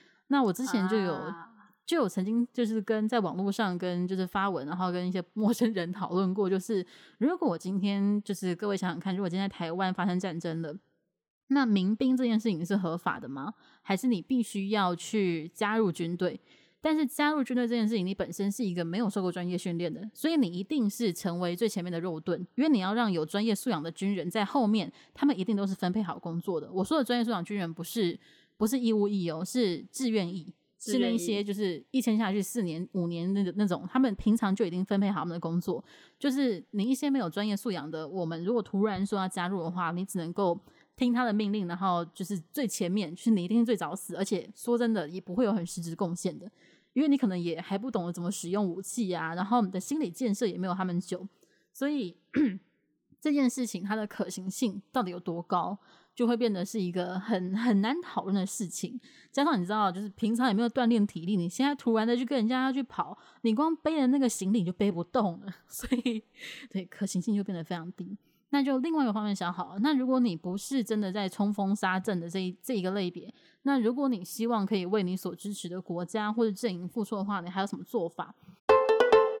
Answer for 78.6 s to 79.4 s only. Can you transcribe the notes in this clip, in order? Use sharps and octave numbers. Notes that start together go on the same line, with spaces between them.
A4 C5
A4
B4
A4 C5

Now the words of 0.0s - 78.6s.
那我之前就有。就有曾经就是跟在网络上跟就是发文，然后跟一些陌生人讨论过，就是如果我今天就是各位想想看，如果今天台湾发生战争了，那民兵这件事情是合法的吗？还是你必须要去加入军队？但是加入军队这件事情，你本身是一个没有受过专业训练的，所以你一定是成为最前面的肉盾，因为你要让有专业素养的军人在后面，他们一定都是分配好工作的。我说的专业素养军人不是不是义务役哦，是志愿役。是那一些就是一签下去四年五年那个那种，他们平常就已经分配好他们的工作。就是你一些没有专业素养的，我们如果突然说要加入的话，你只能够听他的命令，然后就是最前面，就是你一定最早死，而且说真的也不会有很实质贡献的，因为你可能也还不懂得怎么使用武器啊，然后你的心理建设也没有他们久，所以这件事情它的可行性到底有多高？就会变得是一个很很难讨论的事情，加上你知道，就是平常也没有锻炼体力，你现在突然的去跟人家要去跑，你光背的那个行李就背不动了， 所以对可行性就变得非常低。那就另外一个方面想好了，那如果你不是真的在冲锋杀阵的这一这一个类别，那如果你希望可以为你所支持的国家或者阵营付出的话，你还有什么做法？